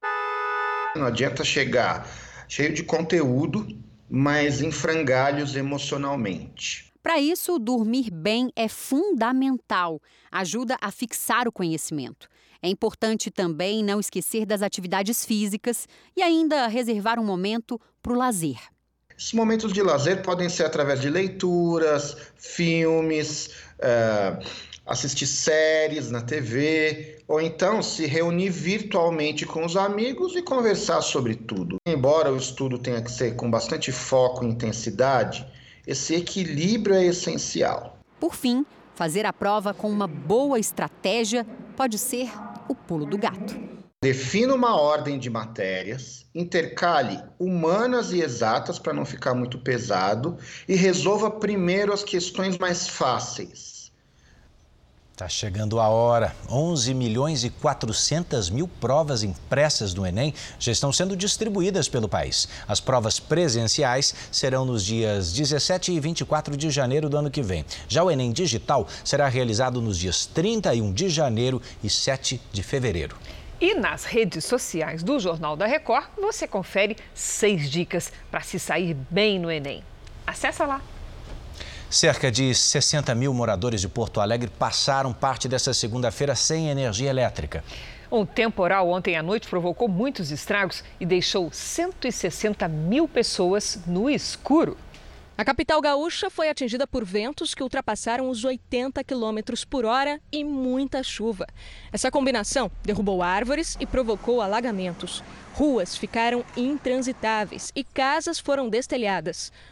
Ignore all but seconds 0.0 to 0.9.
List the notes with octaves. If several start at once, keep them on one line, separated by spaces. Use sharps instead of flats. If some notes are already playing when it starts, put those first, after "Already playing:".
G#4 A4 B4 A5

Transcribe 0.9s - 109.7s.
Não adianta chegar cheio de conteúdo, mas em frangalhos emocionalmente. Para isso, dormir bem é fundamental, ajuda a fixar o conhecimento. É importante também não esquecer das atividades físicas e ainda reservar um momento para o lazer. Esses momentos de lazer podem ser através de leituras, filmes, é, assistir séries na TV, ou então se reunir virtualmente com os amigos e conversar sobre tudo. Embora o estudo tenha que ser com bastante foco e intensidade, esse equilíbrio é essencial. Por fim, Fazer a prova com uma boa estratégia pode ser o pulo do gato. Defina uma ordem de matérias, intercale humanas e exatas para não ficar muito pesado e resolva primeiro as questões mais fáceis. Está chegando a hora. 11 milhões e 400 mil provas impressas do Enem já estão sendo distribuídas pelo país. As provas presenciais serão nos dias 17 e 24 de janeiro do ano que vem. Já o Enem digital será realizado nos dias 31 de janeiro e 7 de fevereiro. E nas redes sociais do Jornal da Record, você confere seis dicas para se sair bem no Enem. Acesse lá. Cerca de 60 mil moradores de Porto Alegre passaram parte dessa segunda-feira sem energia elétrica. Um temporal ontem à noite provocou muitos estragos e deixou 160 mil pessoas no escuro. A capital gaúcha foi atingida por ventos que ultrapassaram os 80 quilômetros por hora e muita chuva. Essa combinação derrubou árvores e provocou alagamentos. Ruas ficaram intransitáveis e casas foram destelhadas.